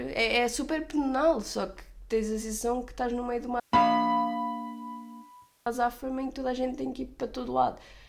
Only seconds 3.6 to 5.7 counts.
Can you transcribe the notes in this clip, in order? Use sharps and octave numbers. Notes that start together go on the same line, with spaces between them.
A#3 D4 F5 B5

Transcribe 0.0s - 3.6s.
É, é super pedonal, só que tens a sensação que estás no meio de uma